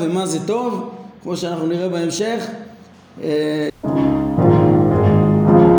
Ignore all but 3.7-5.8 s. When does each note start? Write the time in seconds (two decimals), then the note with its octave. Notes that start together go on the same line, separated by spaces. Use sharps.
3.83 C#2 C#3 G#3 D#4
4.37 A#1 G#2 D#3 G#3 F4
4.91 G#1 G#2 G#3
5.45 C#2 C#3 F3 G#3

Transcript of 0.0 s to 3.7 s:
ומה זה טוב, כמו שאנחנו נראה בהמשך. אה,